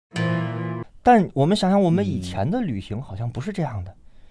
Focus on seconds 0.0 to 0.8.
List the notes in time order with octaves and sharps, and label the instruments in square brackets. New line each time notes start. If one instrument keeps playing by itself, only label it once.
[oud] A#2 [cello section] E3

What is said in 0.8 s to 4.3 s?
但我们想想，我们以前的旅行好像不是这样的。